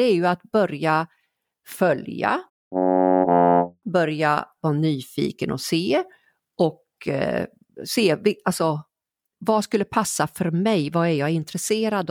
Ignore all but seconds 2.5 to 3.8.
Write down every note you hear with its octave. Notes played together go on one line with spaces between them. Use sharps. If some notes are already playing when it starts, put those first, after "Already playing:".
F#2
F2